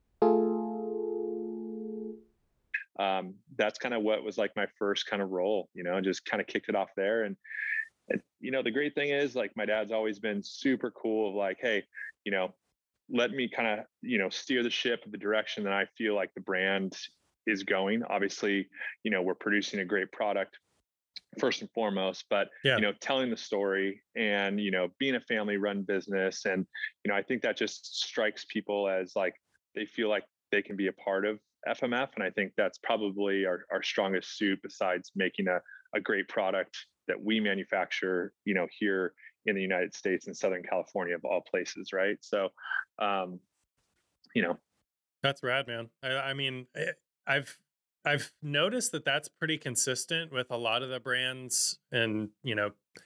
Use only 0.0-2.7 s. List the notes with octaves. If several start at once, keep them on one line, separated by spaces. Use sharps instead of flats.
A3 F4 G#4 A4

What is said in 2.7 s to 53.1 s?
um, that's kind of what was like my first kind of role, you know, just kind of kicked it off there. And, and, you know, the great thing is like my dad's always been super cool of like, hey, you know, let me kind of, you know, steer the ship the direction that I feel like the brand is going. Obviously, you know, we're producing a great product first and foremost, but yeah. you know, telling the story and you know, being a family run business and you know, I think that just strikes people as like they feel like they can be a part of FMF and I think that's probably our, our strongest suit besides making a, a great product that we manufacture, you know, here in the United States in Southern California of all places, right? So um, you know, that's rad, man. I, I mean, eh, I've I've noticed that that's pretty consistent with a lot of the brands and you know